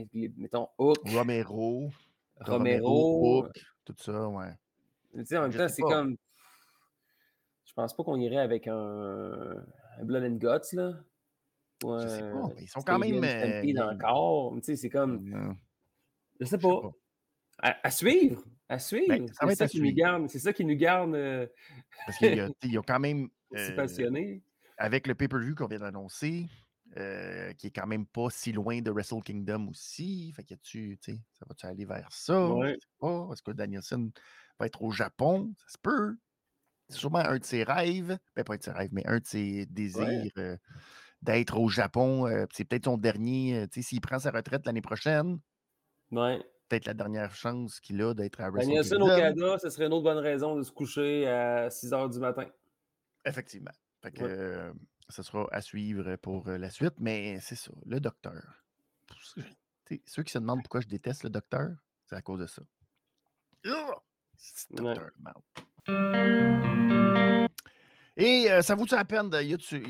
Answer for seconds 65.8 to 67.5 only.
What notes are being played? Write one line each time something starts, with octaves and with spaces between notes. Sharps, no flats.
G3
A#3
C2
A#2
G3
A#3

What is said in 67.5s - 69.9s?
Et euh, ça vaut-tu la peine de. Y a-tu.